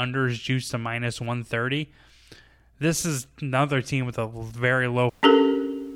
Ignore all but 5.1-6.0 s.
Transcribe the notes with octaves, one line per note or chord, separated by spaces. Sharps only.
C#4 D4 G4 A4 A#4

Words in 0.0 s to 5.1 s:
under is juiced to minus one thirty. This is another team with a very low